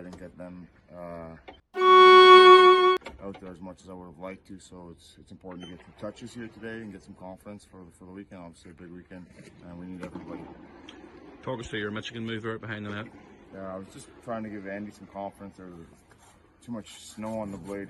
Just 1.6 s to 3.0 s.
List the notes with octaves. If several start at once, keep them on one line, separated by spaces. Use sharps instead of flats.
F#4 C#6